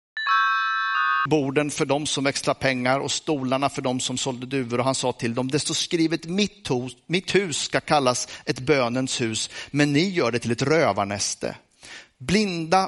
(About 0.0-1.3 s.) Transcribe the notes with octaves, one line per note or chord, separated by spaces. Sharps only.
A6
C#6 E6 G6 G#6
D#6 F#6